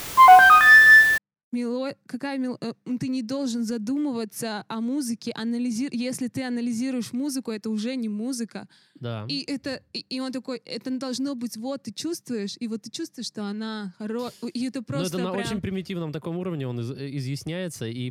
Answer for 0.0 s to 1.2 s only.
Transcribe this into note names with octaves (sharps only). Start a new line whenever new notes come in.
C6
F#5
G6
D#6
A6